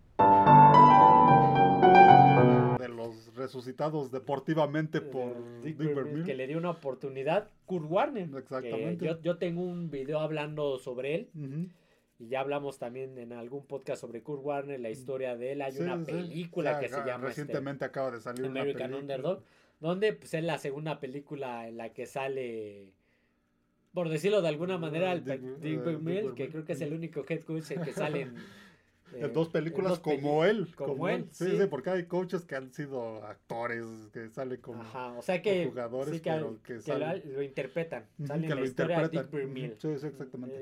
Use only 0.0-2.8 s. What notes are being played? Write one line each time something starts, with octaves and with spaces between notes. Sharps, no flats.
G2 A5
G1 A5
G1 B5
G5
E3 A5
F#1 G5
F#2 G5
F#3 F#5
G5
C#3 F#5
B2